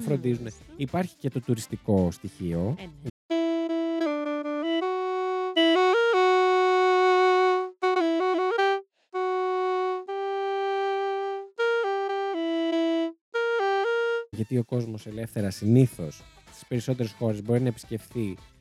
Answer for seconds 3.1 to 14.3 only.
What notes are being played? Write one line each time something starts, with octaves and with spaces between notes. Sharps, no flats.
E4
E4
E4
D4
D4
D4
E4
F#4
E4
F#4
A#4
F#4
F#4
F#4
E4
F#4
E4
F#4
A#4
G4
F#4
G4
A#4
G4
G4
E4
E4
A#4
G4
A#4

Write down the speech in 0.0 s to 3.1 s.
φροντίζουν. Υπάρχει και το τουριστικό στοιχείο, Ε, ναι.